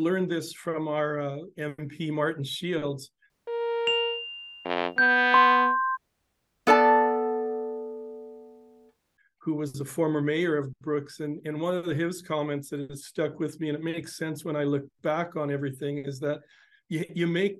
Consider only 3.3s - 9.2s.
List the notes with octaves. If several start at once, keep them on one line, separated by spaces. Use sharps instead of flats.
A#4
F7
F2
B3 G6
C6
B3 A4 D5 A5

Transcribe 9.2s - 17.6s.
who was the former mayor of Brooks, and and one of his comments that has stuck with me, and it makes sense when I look back on everything, is that you, you make